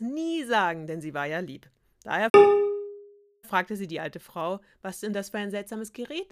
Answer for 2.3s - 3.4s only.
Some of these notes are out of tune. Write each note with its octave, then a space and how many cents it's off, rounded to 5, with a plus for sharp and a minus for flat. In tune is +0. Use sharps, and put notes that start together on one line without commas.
G#4 -30 D#6 +0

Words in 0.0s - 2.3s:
nie sagen, denn sie war ja lieb. Daher